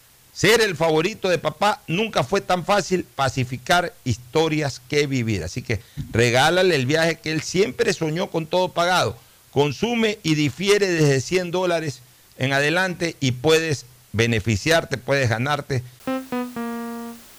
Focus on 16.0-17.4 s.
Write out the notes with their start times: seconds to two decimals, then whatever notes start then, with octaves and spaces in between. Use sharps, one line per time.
16.07 C4
16.32 B3
16.56 A#3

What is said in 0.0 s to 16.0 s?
Ser el favorito de papá nunca fue tan fácil pacificar historias que vivir. Así que regálale el viaje que él siempre soñó con todo pagado. Consume y difiere desde 100 dólares en adelante y puedes beneficiarte, puedes ganarte